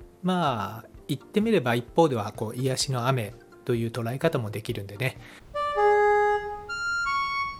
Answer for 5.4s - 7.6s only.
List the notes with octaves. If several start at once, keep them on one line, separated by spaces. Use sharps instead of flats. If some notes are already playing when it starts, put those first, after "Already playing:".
D5
G#4
F6
C#6